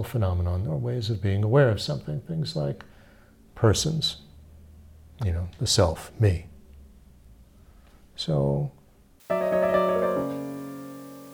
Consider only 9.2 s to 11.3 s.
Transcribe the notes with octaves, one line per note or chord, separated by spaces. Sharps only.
F#3 D5 E5
C#5 D#5
F#3 C#5 D#5
D5 E5
D#5
F#3 D5 E5
C#5 D#5
A#3
C5 D5
C#3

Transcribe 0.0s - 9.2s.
phenomenon nor ways of being aware of something. Things like persons, you know, the self, me. So